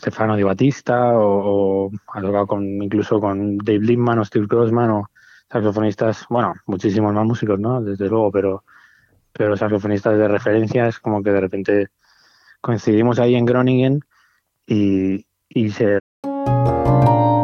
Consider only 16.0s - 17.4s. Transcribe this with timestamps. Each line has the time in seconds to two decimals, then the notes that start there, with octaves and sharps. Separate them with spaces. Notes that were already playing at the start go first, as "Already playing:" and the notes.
16.24 C#4
16.46 B2 F3 G#4 G#5
16.65 D#2 A#2 G4 F5
16.85 C3 F#3 D4 B5 C6
17.02 A#2 D4 G5 A#5